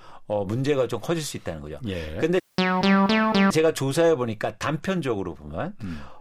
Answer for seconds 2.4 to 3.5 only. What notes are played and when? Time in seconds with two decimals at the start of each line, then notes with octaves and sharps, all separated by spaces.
2.58 F#3
2.83 G3
3.09 A3
3.34 G3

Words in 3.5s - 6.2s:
제가 조사해 보니까 단편적으로 보면 음.